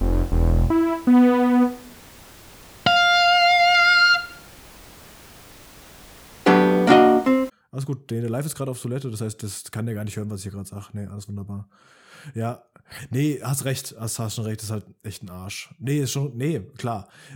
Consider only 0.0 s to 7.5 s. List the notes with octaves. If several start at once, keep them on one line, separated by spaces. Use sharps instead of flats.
F1
E1
E4
B3
F5
F#3 A3 B3 D4 G4
A#3 D4 F#4 D#5
C4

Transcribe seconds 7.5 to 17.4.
alles gut, der, der Live ist gerade auf Toilette, das heißt, das kann der gar nicht hören, was ich hier gerade sage. Nee, alles wunderbar. Ja, nee, hast recht, hast, hast schon recht, ist halt echt ein Arsch. Nee, ist schon, nee, klar.